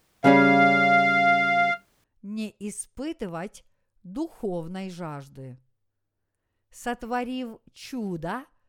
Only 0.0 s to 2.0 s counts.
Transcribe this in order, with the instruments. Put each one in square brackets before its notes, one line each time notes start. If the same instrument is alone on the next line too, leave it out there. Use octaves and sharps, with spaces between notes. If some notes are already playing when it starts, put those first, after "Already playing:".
[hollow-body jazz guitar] C#3 G3 C#4 [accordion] F5